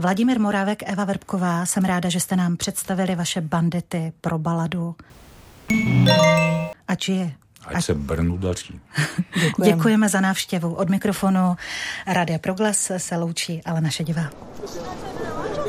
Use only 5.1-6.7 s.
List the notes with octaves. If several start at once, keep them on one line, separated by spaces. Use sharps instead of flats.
A3 C#7
B2 F#3 C#4
E3 C5 D#5 A#5
D6 C7
E7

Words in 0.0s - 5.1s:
Vladimír Morávek, Eva Vrbková, jsem ráda, že jste nám představili vaše bandity pro baladu.